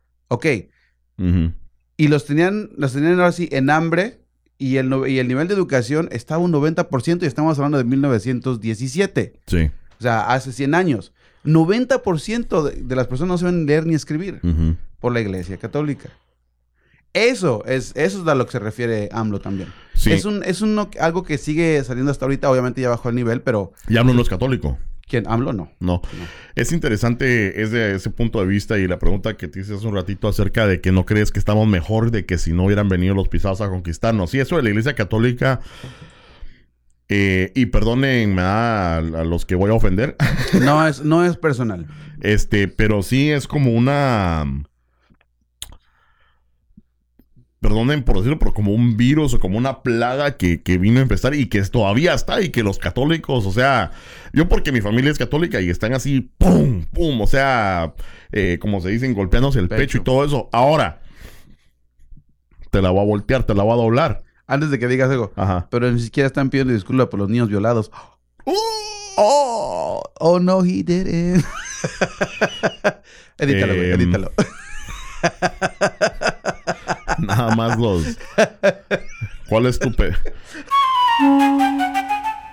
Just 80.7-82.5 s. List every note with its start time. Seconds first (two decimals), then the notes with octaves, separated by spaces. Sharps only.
80.71 C#6
80.83 C6
80.95 B5
81.08 A#5
81.19 C#4 A5
81.40 G#5
81.59 G5
81.79 F#5
81.95 G5
82.09 G#5
82.24 A5